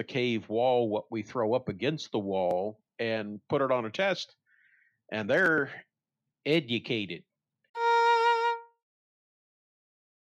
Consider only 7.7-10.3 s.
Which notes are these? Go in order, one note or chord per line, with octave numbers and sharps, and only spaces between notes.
A#4